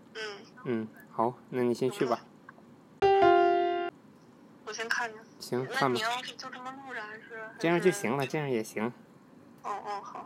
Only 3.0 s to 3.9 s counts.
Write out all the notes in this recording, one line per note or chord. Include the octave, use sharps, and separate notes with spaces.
G4
F4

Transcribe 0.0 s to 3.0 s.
嗯，好，那你先去吧。